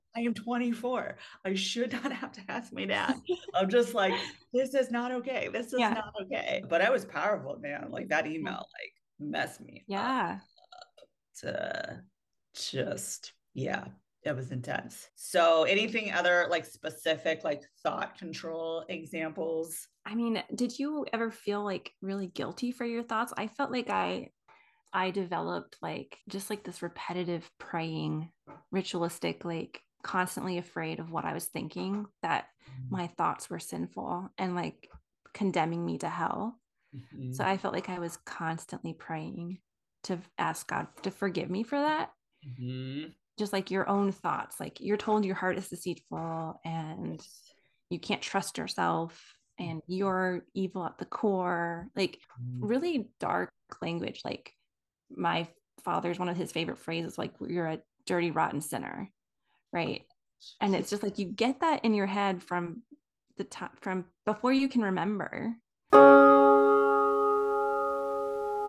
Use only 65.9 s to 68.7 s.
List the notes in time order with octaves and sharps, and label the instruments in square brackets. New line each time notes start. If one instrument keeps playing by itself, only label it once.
[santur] C#4 G#4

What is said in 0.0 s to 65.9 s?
I am 24. I should not have to ask my dad. I'm just like, this is not okay. This is Yeah. not okay. But I was powerful, man. Like, that email, like, messed me up Yeah. to just yeah it was intense so anything other like specific like thought control examples I mean, did you ever feel like really guilty for your thoughts? I felt like I I developed like just like this repetitive praying, ritualistic, like constantly afraid of what I was thinking, that my thoughts were sinful and like condemning me to hell. Mhm. So I felt like I was constantly praying to ask God to forgive me for that. Mhm. Just like your own thoughts, like you're told your heart is deceitful and you can't trust yourself and you're evil at the core. Like mm. really dark language. Like my father's one of his favorite phrases, like you're a dirty, rotten sinner. Right. And it's just like you get that in your head from the top from before you can remember.